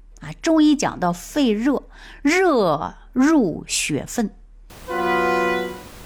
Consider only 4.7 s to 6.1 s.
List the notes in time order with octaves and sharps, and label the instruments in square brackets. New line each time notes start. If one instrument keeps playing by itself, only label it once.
[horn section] F#3 B3 F4 B4